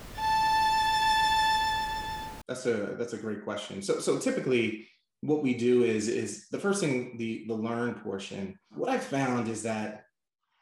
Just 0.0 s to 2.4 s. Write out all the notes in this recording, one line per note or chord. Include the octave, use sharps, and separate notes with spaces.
A5 A6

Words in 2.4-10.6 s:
That's a that's a great question. So so typically what we do is is the first thing the the learn portion. What I've found is that